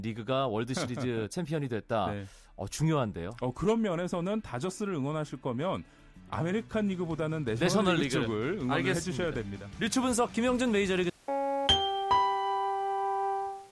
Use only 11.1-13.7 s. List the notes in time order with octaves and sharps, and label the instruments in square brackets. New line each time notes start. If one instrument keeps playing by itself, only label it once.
[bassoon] C#4
[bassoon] G4 [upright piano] G7
[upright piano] B5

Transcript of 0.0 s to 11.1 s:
리그가 월드 시리즈 챔피언이 됐다. 네. 어, 중요한데요. 어, 그런 면에서는 다저스를 응원하실 거면 아메리칸 리그보다는 내셔널, 리그. 쪽을 응원을 알겠습니다. 해주셔야 됩니다. 류추 분석 김영준 메이저리그